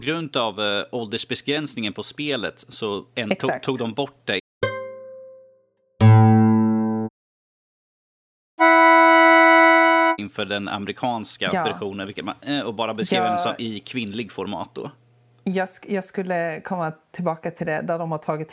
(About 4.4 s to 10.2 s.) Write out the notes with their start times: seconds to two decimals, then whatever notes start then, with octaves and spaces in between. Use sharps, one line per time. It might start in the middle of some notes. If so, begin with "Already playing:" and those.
4.63 C5
6.01 A2
8.60 E4 F#5 B5